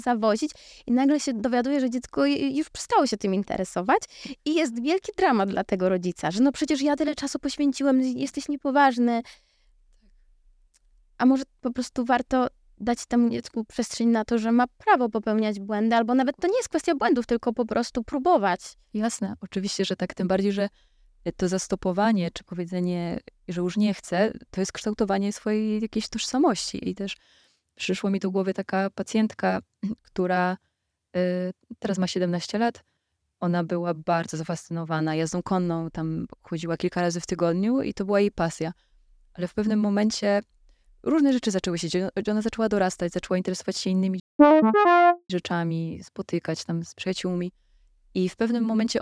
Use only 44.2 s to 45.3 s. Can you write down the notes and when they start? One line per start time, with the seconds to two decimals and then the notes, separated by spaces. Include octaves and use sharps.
44.39 D4
44.51 D#4
44.62 A3
44.74 G#4
44.85 F4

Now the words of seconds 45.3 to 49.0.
rzeczami, spotykać tam z przyjaciółmi. I w pewnym momencie